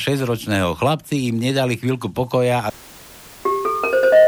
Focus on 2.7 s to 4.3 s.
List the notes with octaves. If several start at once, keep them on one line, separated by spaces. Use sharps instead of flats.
G4
A4
A#4
C5
C5
D#5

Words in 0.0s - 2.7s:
šesťročného. Chlapci im nedali chvíľku pokoja a